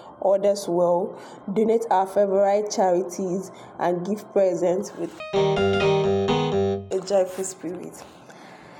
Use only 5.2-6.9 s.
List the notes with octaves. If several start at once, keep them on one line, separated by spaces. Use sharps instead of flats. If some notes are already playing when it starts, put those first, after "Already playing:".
Already playing: D#5
D#3 G3
G2 F5
F5
D#3 G3 D#5
G2
D#3 G#3 B3
G2